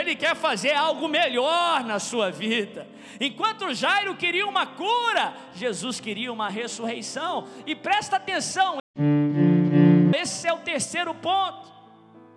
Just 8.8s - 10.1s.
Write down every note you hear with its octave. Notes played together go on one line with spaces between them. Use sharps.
D3
D3 F3
D3 F3